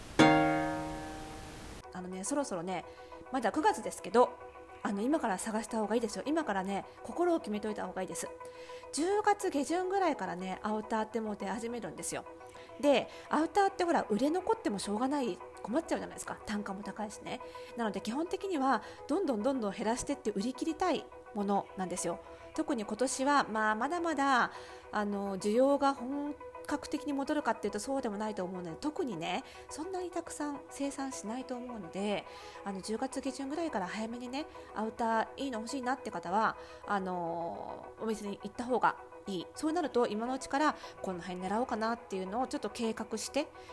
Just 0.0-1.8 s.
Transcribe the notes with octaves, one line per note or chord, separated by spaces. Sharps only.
D#3 C#5 F5